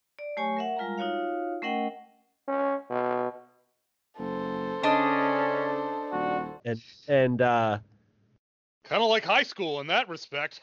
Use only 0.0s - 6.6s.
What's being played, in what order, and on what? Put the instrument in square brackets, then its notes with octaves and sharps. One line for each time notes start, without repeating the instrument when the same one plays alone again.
[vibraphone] D5
F#3 A3 G4 C#5 G#5 C#6
A#4 E5 F#5
G3 G#3 F4 A#4 F5 A#5
D#4 F4 F#4 C#5 F5
A3 C#4 A#4 D#5 F#5 G5
[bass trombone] C#4
B2
[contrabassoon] F#1 [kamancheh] A4 C5
[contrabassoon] C#3 [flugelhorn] C#4 [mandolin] D4 D#5
[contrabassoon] D#1 [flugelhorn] F#4